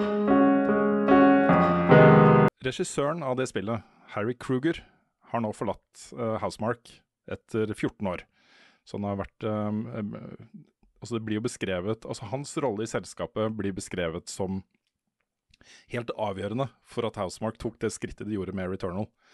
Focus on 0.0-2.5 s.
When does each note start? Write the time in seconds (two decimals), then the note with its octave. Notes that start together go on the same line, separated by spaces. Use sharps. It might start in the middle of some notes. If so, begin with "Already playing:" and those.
Already playing: G#3
0.28 C#4 F#4
0.69 G#3
1.08 C#4 F#4
1.49 F2
1.89 C3 D#3 G#3 B3